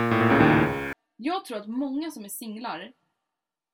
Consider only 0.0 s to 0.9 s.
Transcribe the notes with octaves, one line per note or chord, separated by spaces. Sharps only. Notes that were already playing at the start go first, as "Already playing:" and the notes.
Already playing: A#2
A2
A#2
C#2 C#3
D#2 D#3
C#2 C#3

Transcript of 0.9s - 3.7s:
Jag tror att många som är singlar